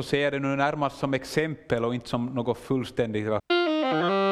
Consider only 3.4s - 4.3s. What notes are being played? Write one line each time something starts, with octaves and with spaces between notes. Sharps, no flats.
F4
D#4
C4
D#3
F3
G3